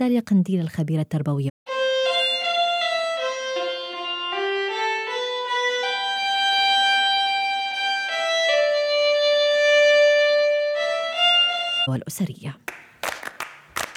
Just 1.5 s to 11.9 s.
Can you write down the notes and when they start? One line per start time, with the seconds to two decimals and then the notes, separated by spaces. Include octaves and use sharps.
1.68 C5
2.05 F5
2.43 F5
2.81 E5
3.19 C5
3.56 F4
3.94 F4
4.32 G4
4.70 A4
5.08 B4
5.46 B4
5.83 G5
7.73 G5
8.10 E5
8.49 D5
10.76 E5
11.14 F5
11.51 F5